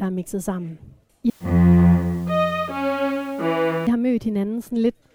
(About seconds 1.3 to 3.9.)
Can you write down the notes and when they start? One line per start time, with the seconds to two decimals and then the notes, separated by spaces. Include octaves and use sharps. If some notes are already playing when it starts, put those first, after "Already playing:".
1.44 F2
2.29 D#5
2.71 C#4
3.39 E3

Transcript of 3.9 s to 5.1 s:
har mødt hinanden sådan lidt